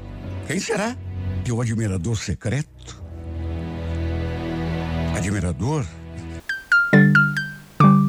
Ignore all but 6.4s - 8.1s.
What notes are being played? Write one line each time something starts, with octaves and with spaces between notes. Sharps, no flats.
G6
F6
D3 G3 A6
F6
G6
D3 G3 D6